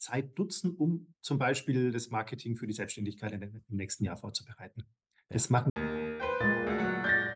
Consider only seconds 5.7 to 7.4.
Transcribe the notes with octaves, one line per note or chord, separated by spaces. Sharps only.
D#2
B4 C5 G5
A#2 G#3 A6
D2 F#5
F#3 F#5
D5 G6 A6 A#6